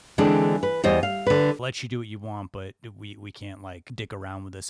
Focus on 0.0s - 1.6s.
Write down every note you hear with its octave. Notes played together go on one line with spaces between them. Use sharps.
D3 E3 G#3 C4 D4
B4
E2 G3 C5 D#5
F5
D3 B4